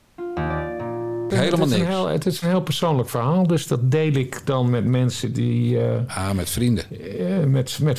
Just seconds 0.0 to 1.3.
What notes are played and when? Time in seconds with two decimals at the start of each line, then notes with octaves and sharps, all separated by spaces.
0.18 F4
0.37 D#2
0.50 D5
0.79 A#2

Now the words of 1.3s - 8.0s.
een- helemaal niks. heel- het is een heel persoonlijk verhaal. Dus dat deel ik dan met mensen die... eh, Ah, met vrienden. met, met